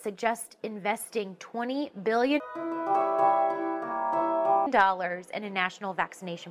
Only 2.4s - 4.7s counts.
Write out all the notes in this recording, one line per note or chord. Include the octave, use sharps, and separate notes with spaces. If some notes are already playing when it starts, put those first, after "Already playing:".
Already playing: B4 D#5
E4
E5
G3
C#5 E5
G3 C#5 E5
E4
A#3
E4 C#5 E5
G3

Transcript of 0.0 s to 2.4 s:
suggest investing $20 billion